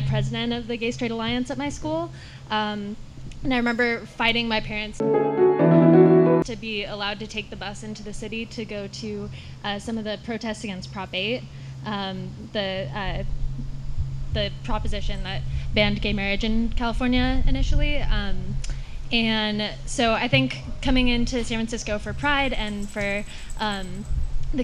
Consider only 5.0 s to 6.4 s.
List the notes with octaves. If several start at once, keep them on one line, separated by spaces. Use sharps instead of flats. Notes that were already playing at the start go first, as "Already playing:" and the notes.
Already playing: D3 A3 C#4 A4
G#4
F#4
E3 B3 D4
E4
E4
F#4
F#4
B4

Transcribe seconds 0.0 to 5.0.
president of the Gay Straight Alliance at my school. Um, and I remember fighting my parents